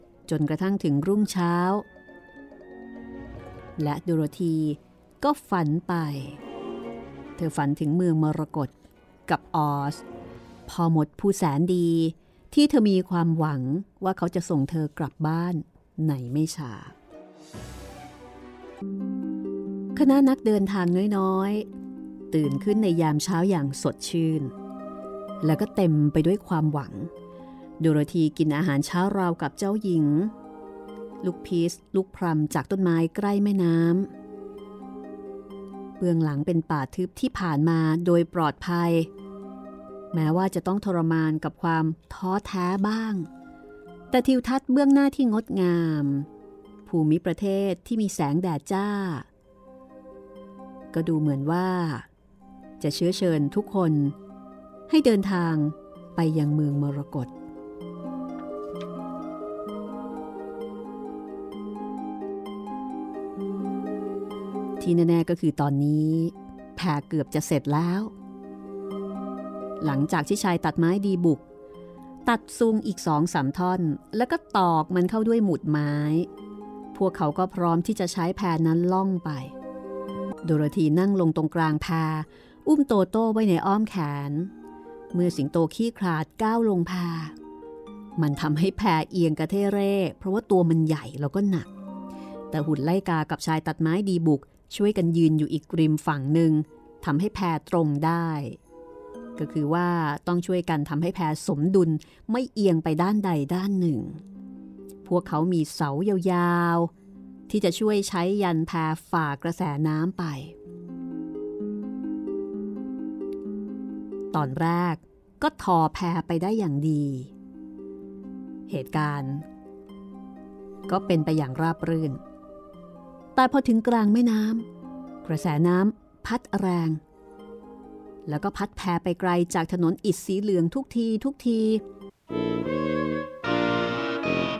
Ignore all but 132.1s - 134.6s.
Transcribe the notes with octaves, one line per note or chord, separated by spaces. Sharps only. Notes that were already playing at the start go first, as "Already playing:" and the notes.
A#1 E4 A4
D#2 C5 C#5
A#1 D4 F4 A#4 D5
C#4 E4
F1 A3 D#5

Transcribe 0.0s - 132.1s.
จนกระทั่งถึงรุ่งเช้าและดูโรธีก็ฝันไปเธอฝันถึงเมืองมรกตกับออสพอหมดผู้แสนดีที่เธอมีความหวังว่าเขาจะส่งเธอกลับบ้านในไม่ช้าคณะนักเดินทางน้อยๆ ตื่นขึ้นในยามเช้าอย่างสดชื่นแล้วก็เต็มไปด้วยความหวังโดโรธีกินอาหารเช้าราวกับเจ้าหญิงลูกพีชลูกพรำจากต้นไม้ใกล้แม่น้ำเบื้องหลังเป็นป่าทึบที่ผ่านมาโดยปลอดภัยแม้ว่าจะต้องทรมานกับความท้อแท้บ้างแต่ทิวทัศน์เบื้องหน้าที่งดงามภูมิประเทศที่มีแสงแดดจ้าก็ดูเหมือนว่าจะเชื้อเชิญทุกคนให้เดินทางไปยังเมืองมรกตที่แน่ๆก็คือตอนนี้แผ่เกือบจะเสร็จแล้วหลังจากที่ชายตัดไม้ดีบุกตัดซุงอีกสองสามท่อนแล้วก็ตอกมันเข้าด้วยหมุดไม้พวกเขาก็พร้อมที่จะใช้แพรนั้นล่องไปโดโรธีนั่งลงตรงกลางแพอุ้มโตโต้ไว้ในอ้อมแขนเมื่อสิงโตขี้คลาดก้าวลงแพมันทำให้แพเอียงกระเทเร่ เพราะว่าตัวมันใหญ่แล้วก็หนักแต่หุ่นไล่กากับชายตัดไม้ดีบุกช่วยกันยืนอยู่อีกริมฝั่งหนึ่งทำให้แพตรงได้ก็คือว่าต้องช่วยกันทำให้แพสมดุลไม่เอียงไปด้านใดด้านหนึ่งพวกเขามีเสายาวๆที่จะช่วยใช้ยันแพฝ่ากระแสน้ำไปตอนแรกก็ทอแพไปได้อย่างดีเหตุการณ์ก็เป็นไปอย่างราบรื่นแต่พอถึงกลางแม่น้ำกระแสน้ำพัดแรงแล้วก็พัดแพไปไกลจากถนนอิฐสีเหลืองทุกทีทุกที